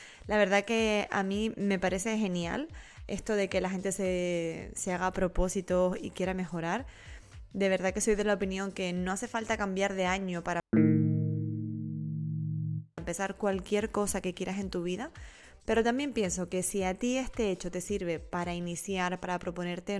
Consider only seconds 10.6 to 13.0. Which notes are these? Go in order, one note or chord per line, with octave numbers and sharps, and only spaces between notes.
A2 D#3